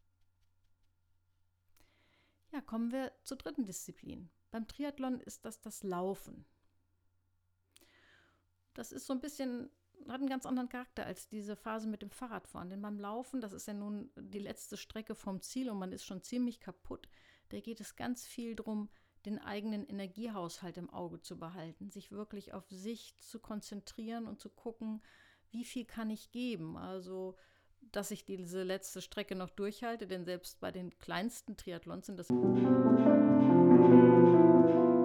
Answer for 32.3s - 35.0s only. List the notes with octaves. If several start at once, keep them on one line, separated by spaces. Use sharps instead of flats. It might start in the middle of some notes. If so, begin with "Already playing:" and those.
Already playing: B2
G3
C4
A3
D4
C3
F3
B2
B3
F3
E4
B3
F4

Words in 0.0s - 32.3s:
Ja, kommen wir zur dritten Disziplin. Beim Triathlon ist das das Laufen. Das ist so ein bisschen, hat einen ganz anderen Charakter als diese Phase mit dem Fahrradfahren. Denn beim Laufen, das ist ja nun die letzte Strecke vom Ziel und man ist schon ziemlich kaputt. Da geht es ganz viel darum, den eigenen Energiehaushalt im Auge zu behalten, sich wirklich auf sich zu konzentrieren und zu gucken, wie viel kann ich geben. Also, dass ich diese letzte Strecke noch durchhalte, denn selbst bei den kleinsten Triathlons sind das